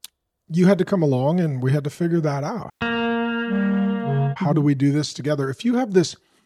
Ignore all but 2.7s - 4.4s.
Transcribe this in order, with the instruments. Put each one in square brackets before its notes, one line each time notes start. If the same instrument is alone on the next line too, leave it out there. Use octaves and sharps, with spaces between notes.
[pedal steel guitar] A#3
[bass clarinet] G3
C#3